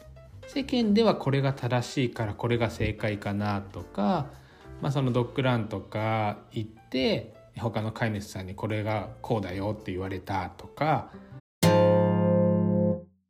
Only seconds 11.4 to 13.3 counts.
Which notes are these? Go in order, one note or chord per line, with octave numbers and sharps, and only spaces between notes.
G#2 F3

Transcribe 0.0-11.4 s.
世間ではこれが正しいからこれが正解かなとかまあ、そのドッグランとか行って他の飼い主さんにこれがこうだよって言われたとか、